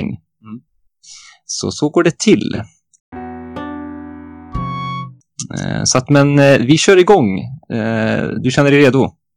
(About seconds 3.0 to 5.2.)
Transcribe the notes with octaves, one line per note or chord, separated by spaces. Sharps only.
E2 F#4
D4
C3 F3 C#6